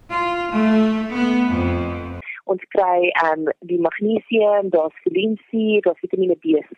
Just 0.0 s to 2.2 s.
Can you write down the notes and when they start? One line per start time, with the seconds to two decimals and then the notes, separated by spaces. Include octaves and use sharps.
0.11 F4
0.52 A3
1.12 B3
1.50 F2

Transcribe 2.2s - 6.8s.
ons kry ehm um, die magnesium, daar's folinsie, daar's Vitamiene B6.